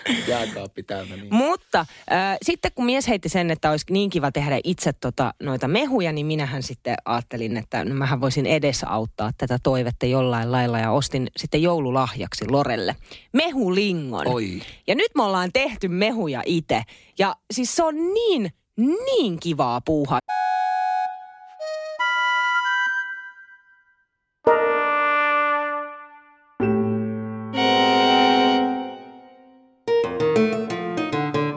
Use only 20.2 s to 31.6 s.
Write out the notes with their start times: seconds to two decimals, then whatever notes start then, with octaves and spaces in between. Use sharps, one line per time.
20.29 F#5 G#5
21.60 D#5
22.00 B5 F6
22.65 G6
24.47 D4 A#4 D#5
26.60 A2 G4 E7
27.55 B2 G#3 C4 A#4 F#5
29.88 A#4
30.04 F2
30.20 D#3
30.36 A3
30.52 E5
30.70 F3
30.97 D#4
31.12 D3
31.34 D3